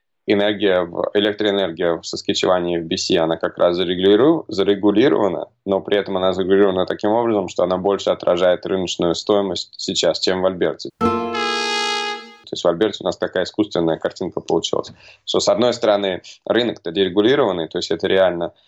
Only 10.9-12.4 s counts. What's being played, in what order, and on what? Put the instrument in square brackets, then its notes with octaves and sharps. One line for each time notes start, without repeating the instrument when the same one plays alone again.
[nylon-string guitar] A#3 E4 F4 [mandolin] A4
[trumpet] G#4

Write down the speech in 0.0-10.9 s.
энергия, в, электроэнергия в Соскичеване в BC, она как раз зарегулирована, но при этом она зарегулирована таким образом, что она больше отражает рыночную стоимость сейчас, чем в Альберте.